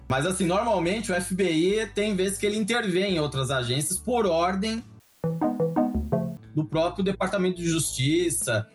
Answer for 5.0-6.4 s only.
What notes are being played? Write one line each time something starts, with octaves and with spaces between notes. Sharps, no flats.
E3
G#3 B3 D#4
E3
G#3 B3 D#4
D2
C#3 F3 A3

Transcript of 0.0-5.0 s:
Mas assim, normalmente o FBI tem vezes que ele intervém em outras agências por ordem